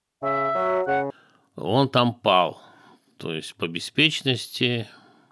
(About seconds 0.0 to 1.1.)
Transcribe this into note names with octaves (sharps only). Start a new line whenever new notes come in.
C#3 E5
F#3
C#3 F#5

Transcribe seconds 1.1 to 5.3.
он там пал. То есть по беспечности